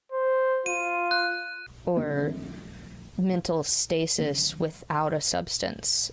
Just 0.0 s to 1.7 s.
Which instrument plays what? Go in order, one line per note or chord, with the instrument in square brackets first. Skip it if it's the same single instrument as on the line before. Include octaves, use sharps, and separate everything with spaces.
[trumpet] C5
[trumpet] F4 [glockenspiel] D#7
[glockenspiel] F#6